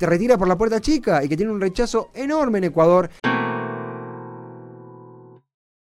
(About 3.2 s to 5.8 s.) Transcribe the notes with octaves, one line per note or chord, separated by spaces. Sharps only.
B2 E3 A3 A#3 C4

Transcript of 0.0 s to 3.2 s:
retira por la puerta chica y que tiene un rechazo enorme en Ecuador,